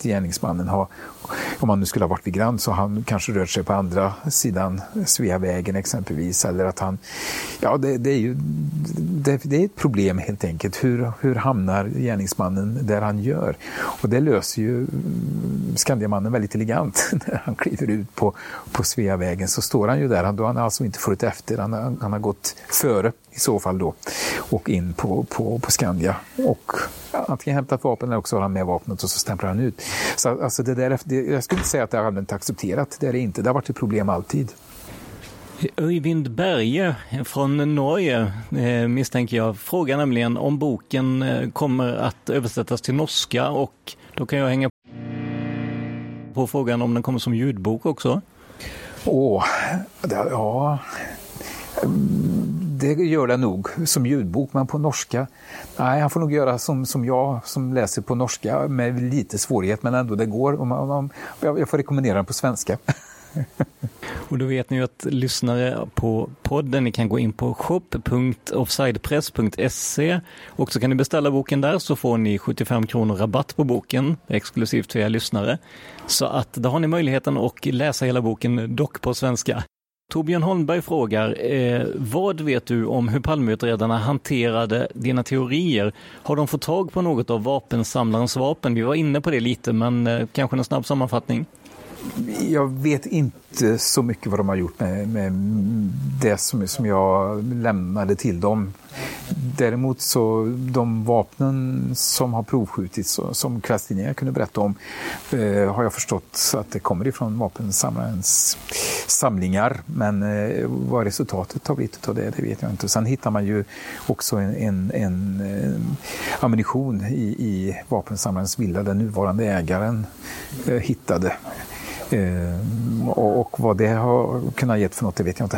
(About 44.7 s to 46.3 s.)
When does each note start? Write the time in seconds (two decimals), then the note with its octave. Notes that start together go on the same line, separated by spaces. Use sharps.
44.89 F2 A#2 D3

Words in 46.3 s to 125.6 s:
på frågan om den kommer som ljudbok också. Åh, det, ja, det gör det nog som ljudbok, men på norska. Nej, han får nog göra som, som jag som läser på norska med lite svårighet, men ändå det går. Om, om, jag får rekommendera den på svenska. Och då vet ni ju att lyssnare på podden, ni kan gå in på shop.offsidepress.se och så kan ni beställa boken där så får ni 75 kronor rabatt på boken exklusivt för er lyssnare. Så att då har ni möjligheten att läsa hela boken, dock på svenska. Torbjörn Holmberg frågar, eh, vad vet du om hur Palmeutredarna hanterade dina teorier? Har de fått tag på något av vapensamlarens vapen? Vi var inne på det lite, men eh, kanske en snabb sammanfattning? Jag vet inte så mycket vad de har gjort med, med det som, som jag lämnade till dem. Däremot så de vapnen som har provskjutits som kvällstidningar kunde berätta om eh, har jag förstått att det kommer ifrån vapensamlarens samlingar. Men eh, vad resultatet har blivit av det, det vet jag inte. Sen hittar man ju också en, en, en, en ammunition i, i vapensamlarens villa, den nuvarande ägaren eh, hittade. Eh, och, och, vad det har kunnat gett för något det vet jag inte